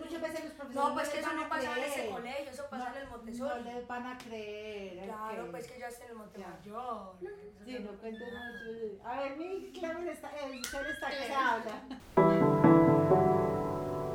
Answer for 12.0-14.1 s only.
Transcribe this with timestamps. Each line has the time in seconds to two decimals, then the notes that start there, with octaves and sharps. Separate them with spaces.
12.17 E3 G3 E4
12.41 D3
12.64 D3 E3 E4
12.87 D3
13.10 F#3 G3 F#4